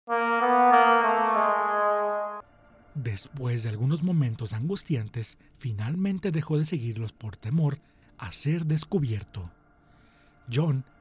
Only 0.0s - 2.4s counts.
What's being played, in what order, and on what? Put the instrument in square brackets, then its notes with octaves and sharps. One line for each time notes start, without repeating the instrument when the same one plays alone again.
[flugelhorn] A#3
B3
A#3
A3
G#3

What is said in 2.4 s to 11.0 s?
Después de algunos momentos angustiantes, finalmente dejó de seguirlos por temor a ser descubierto. John